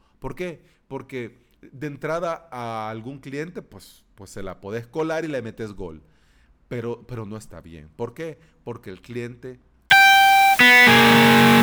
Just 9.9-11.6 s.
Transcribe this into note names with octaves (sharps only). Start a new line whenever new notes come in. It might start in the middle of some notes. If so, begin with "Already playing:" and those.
G5
B3
A#3 G#4